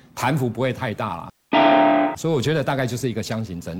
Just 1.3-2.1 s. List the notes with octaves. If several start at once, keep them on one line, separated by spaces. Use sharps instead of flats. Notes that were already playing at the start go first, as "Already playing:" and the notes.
D4 E5 F5 G5 A#5